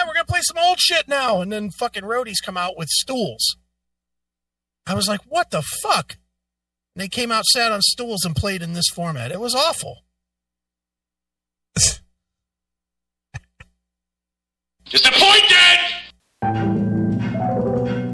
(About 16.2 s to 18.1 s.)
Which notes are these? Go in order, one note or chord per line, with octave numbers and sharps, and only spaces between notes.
A2 G5
E3 G3
A2
E3 G3
B2
F#3
E5
B2 F#5
C5
F#3 B4
G4
B2 B4
F#3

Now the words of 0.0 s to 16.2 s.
we're going to play some old shit now. And then fucking roadies come out with stools. I was like, what the fuck? And they came out, sat on stools, and played in this format. It was awful. Disappointed!